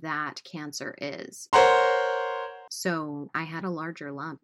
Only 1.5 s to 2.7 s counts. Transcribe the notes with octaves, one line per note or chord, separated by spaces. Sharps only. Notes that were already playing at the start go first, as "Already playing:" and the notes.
A#4 C5 C#5 F#5 A#5 C6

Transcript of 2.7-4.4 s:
So I had a larger lump.